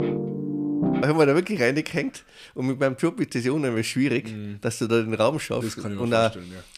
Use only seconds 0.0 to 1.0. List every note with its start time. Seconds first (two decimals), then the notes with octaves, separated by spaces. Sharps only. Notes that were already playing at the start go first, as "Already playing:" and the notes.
Already playing: D3 G3 A#3 F4
0.82 E3 G3 C4 E4